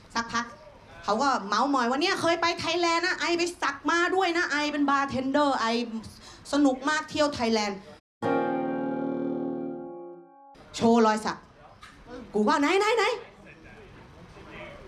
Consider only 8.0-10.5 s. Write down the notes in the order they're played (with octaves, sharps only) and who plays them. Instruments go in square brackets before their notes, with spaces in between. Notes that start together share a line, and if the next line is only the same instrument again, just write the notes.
[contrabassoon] D#1 [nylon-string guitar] F3 D4 A#4 [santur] C#4 G5